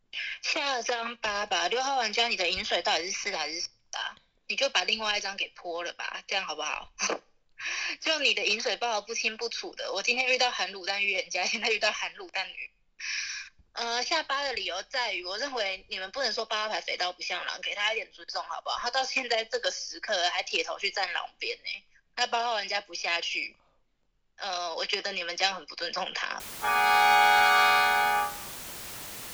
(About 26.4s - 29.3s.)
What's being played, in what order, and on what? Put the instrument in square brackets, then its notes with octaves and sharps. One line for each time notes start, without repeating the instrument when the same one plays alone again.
[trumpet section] A#3 G#4 D5 F#5 G#5 D6